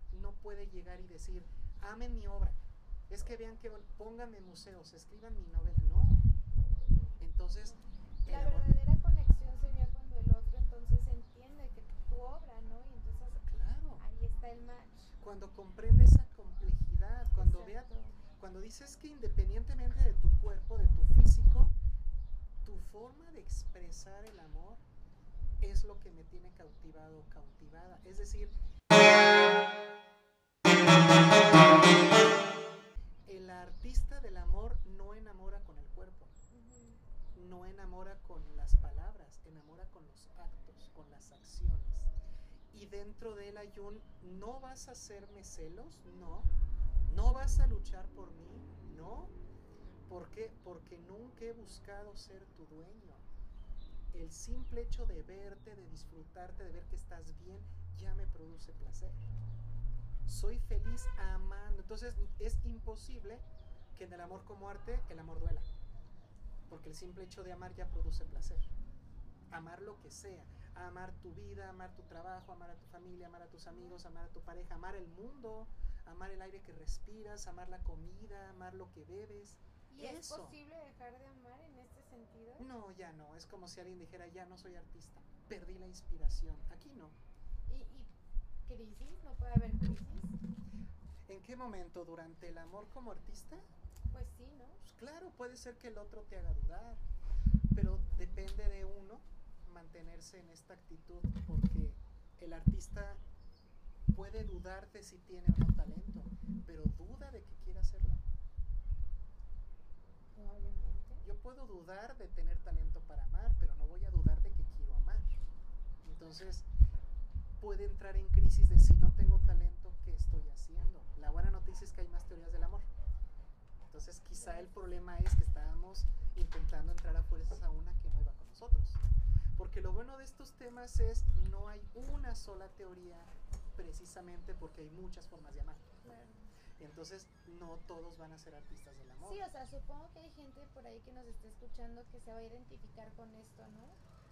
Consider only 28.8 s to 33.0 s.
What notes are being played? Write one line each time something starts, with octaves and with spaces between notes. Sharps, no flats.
F#3 G#3
F3 G3
E3 F#3
E3 F#3
F#3 G#3
D#3 F3
F3 G3
G3 A3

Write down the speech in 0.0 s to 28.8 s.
no puede llegar y decir, amen mi obra. Es que vean que pónganme museos, escriban mi novela. No. Entonces, La amor- verdadera conexión sería cuando el otro entonces entiende que tu obra, ¿no? Y entonces claro. ahí está el match. Cuando comprende esa complejidad, cuando vea. Cuando dices que independientemente de tu cuerpo, de tu físico, tu forma de expresar el amor es lo que me tiene cautivado o cautivada. Es decir,